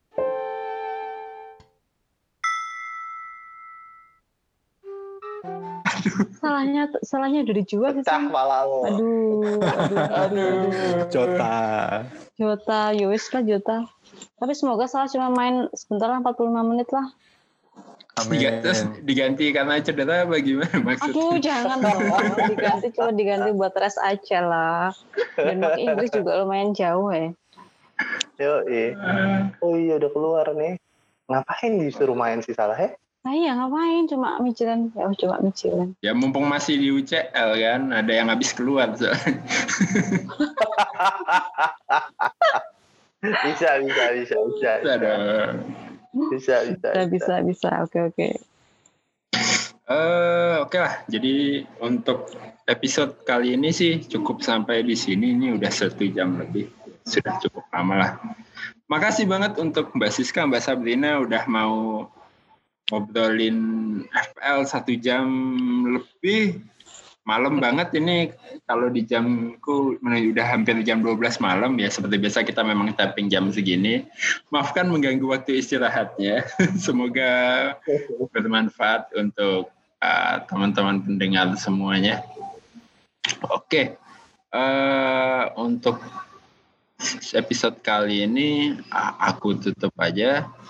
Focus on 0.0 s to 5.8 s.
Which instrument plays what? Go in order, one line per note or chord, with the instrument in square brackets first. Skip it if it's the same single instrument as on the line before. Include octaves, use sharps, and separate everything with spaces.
[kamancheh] A4 G5 [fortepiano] C5
[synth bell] E6 B6 C7
[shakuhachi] G4
[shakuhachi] G#4 [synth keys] D6 E6 A#6
[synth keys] F3 G4 [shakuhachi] F#5
[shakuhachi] A5